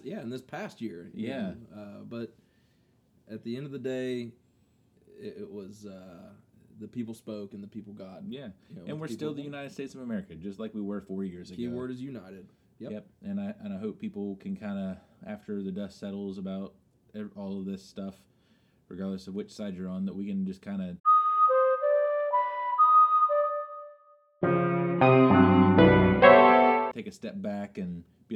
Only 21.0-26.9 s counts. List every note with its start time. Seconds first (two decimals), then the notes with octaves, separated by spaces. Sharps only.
21.06 D#6
21.49 C5
21.82 D5
22.32 B5
22.78 D#6
23.29 D5
24.43 C#3 F3
25.01 C3 C4 D#6
25.30 G2 F#3
25.78 C2 B2 G3 B4
26.22 B3 G4 A4 C5 C#5 E5